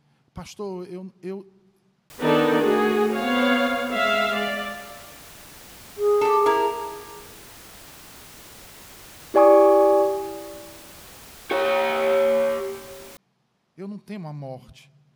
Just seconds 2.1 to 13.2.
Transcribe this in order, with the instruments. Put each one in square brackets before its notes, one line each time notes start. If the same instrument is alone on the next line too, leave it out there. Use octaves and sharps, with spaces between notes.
[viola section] D#3 B3 D4 D#4 A4 D5
A3 F#4 G#4
B3 C4 C#5 F5
G#3 E5 F5
D5
[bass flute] G#4
[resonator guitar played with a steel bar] G4 A4
E4 A#4
[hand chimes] E4 G4 D5 G#5 C#6 D#6
[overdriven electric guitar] G4 C#5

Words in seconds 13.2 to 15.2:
eu não temo a morte.